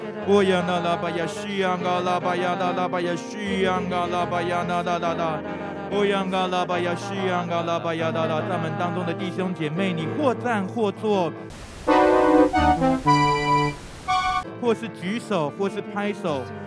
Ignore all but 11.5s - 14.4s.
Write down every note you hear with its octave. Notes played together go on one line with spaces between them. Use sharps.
D4 D#4 F#4 B4 C5
D#2 D4 D#4 F#5
E3 C4
D3 B5 D7
F#5 C#6 D6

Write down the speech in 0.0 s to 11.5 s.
我呀那拉巴呀西呀嘎拉巴呀那拉巴呀西呀嘎拉巴呀那哒哒哒，我呀嘎拉巴呀西呀嘎拉巴呀哒哒，在门当中的弟兄姐妹，你或站或坐，